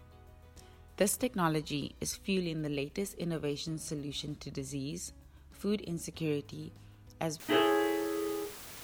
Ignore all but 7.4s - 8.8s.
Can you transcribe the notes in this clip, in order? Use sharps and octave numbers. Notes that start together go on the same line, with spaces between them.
D#4 E4 G#4 A4 C5 C#5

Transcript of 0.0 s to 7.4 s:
This technology is fueling the latest innovation solution to disease, food insecurity, as